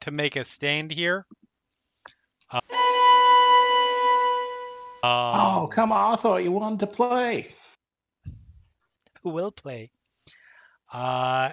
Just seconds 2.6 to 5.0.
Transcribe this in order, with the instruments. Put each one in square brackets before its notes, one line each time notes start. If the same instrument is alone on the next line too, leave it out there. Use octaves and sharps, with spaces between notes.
[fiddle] B4 B5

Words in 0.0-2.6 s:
to make a stand here. Um,